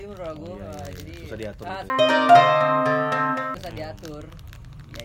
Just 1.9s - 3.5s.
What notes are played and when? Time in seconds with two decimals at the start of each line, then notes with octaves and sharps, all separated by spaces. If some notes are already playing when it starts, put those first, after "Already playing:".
Already playing: C4
1.99 D#5
2.09 D#4 A#4 D5
2.29 F5
2.35 D3 C5 D#5
2.61 C4
2.86 D3
3.12 C4
3.37 C4